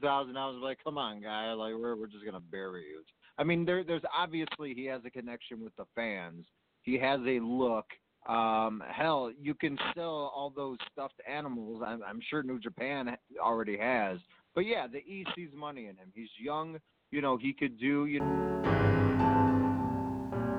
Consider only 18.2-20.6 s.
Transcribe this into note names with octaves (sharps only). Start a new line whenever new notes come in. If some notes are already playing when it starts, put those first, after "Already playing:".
Already playing: D2 C#3 F#3 A3 A5
G#1 G2 E3 G#3 C4
G#1 G2 E3 G#3 C4 A5
A5
C2 A#2 G3
C2 A#2 G3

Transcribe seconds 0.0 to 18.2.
thousand dollars. Like, come on, guy. Like, we're we're just gonna bury you. I mean, there there's obviously he has a connection with the fans. He has a look. Um, hell, you can sell all those stuffed animals. I'm, I'm sure New Japan already has. But yeah, the E sees money in him. He's young. You know, he could do. You